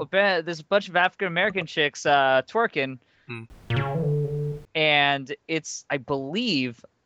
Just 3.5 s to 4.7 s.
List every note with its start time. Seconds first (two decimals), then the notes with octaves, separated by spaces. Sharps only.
3.70 A#2
3.76 C#3
3.95 E3
4.02 D3
4.24 C#3
4.28 D3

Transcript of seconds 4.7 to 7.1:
and it's I believe